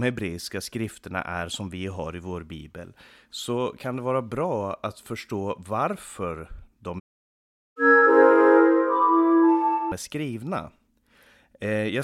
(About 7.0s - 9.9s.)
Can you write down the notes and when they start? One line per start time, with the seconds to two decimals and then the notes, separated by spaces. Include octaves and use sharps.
7.79 C#4 A#4 E6 G#6
8.05 E4 G#4 A#4 C5
8.89 B5 D6
9.06 E4
9.43 A5